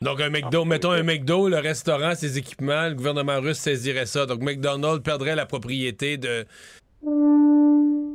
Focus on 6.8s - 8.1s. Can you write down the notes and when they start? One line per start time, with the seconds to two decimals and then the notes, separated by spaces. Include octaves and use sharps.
7.05 D4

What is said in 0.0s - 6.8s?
Donc un McDo, mettons un McDo, le restaurant, ses équipements, le gouvernement russe saisirait ça. Donc McDonald's perdrait la propriété de